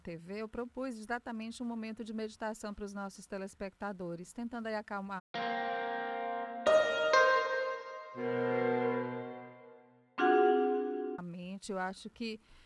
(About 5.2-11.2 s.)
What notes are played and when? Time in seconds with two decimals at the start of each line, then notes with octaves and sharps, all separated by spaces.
5.35 A#3 C4
6.67 A#4 D#5
7.13 C5
8.16 B2 A#4 C5
10.18 C4 D4 F4 F#4 G#4 F#5